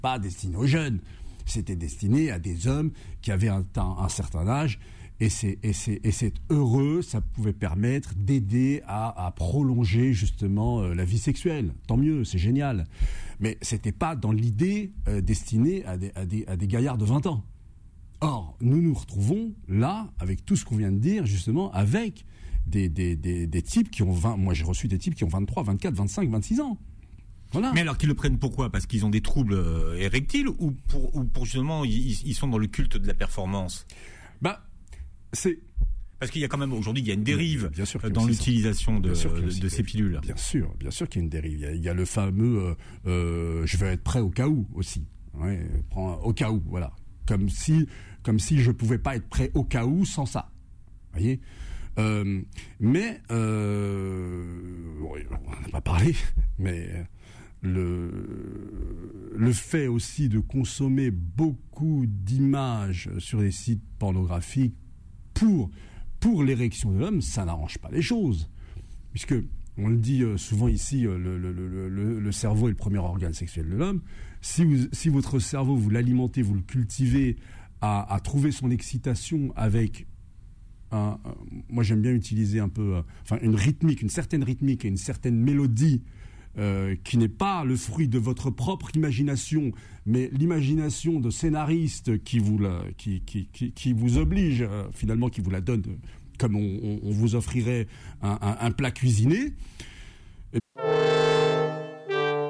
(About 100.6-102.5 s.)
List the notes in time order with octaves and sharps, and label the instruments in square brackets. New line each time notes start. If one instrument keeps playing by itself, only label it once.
[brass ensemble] C3 A4 [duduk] D#3
[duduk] D3 [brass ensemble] G4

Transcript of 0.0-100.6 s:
pas destiné aux jeunes. C'était destiné à des hommes qui avaient un, un certain âge et c'est heureux, ça pouvait permettre d'aider à, prolonger justement euh, la vie sexuelle. Tant mieux, c'est génial. Mais c'était pas dans l'idée euh, destinée à des, à des à des gaillards de 20 ans. Or, nous nous retrouvons là, avec tout ce qu'on vient de dire, justement, avec des, des, des, des types qui ont 20, moi j'ai reçu des types qui ont 23, 24, 25, 26 ans. Voilà. Mais alors qu'ils le prennent pourquoi? Parce qu'ils ont des troubles euh, érectiles ou pour, ou pour justement ils, ils, sont dans le culte de la performance? Bah, c'est parce qu'il y a quand même aujourd'hui il y a une dérive bien sûr dans l'utilisation de, de, ces pilules. Bien sûr, bien sûr qu'il y a une dérive. Il y a, le fameux euh, euh, je vais être prêt au cas où aussi. Ouais, prends au cas où, voilà comme si, comme si je pouvais pas être prêt au cas où sans ça. Voyez? Euh, mais euh, on n'a pas parlé, mais le le fait aussi de consommer beaucoup d'images sur des sites pornographiques pour pour l'érection de l'homme, ça n'arrange pas les choses, puisque on le dit euh, souvent ici, euh, le, cerveau est le premier organe sexuel de l'homme. Si, votre cerveau, vous l'alimentez, vous le cultivez à, trouver son excitation avec un, moi j'aime bien utiliser un peu, euh, enfin une rythmique, une certaine rythmique et une certaine mélodie qui n'est pas le fruit de votre propre imagination, mais l'imagination de scénaristes qui vous qui, qui, qui vous oblige finalement, qui vous la donne comme on, vous offrirait un, plat cuisiné. Eh